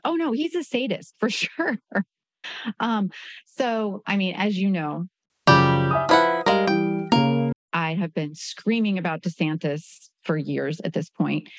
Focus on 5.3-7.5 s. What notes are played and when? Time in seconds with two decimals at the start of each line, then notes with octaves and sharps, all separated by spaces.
5.47 F#2 C#3 F3 G3 G4
5.91 E5 G#5 D#6
6.09 F3 E4 B4 F#5 F6
6.46 G3 G#3 A#4 F5
6.67 E3 G3 G5
7.12 C#3 A#3 A#4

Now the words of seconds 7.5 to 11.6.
I have been screaming about DeSantis for years at this point.